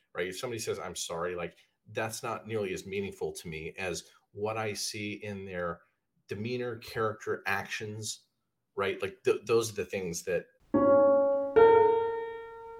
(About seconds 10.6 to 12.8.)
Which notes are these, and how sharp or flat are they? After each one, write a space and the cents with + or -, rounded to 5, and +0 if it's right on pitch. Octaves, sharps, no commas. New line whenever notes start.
C#4 +5
A#4 -35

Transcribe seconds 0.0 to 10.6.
right? If somebody says I'm sorry, like that's not nearly as meaningful to me as what I see in their demeanor, character, actions, right? Like th- those are the things that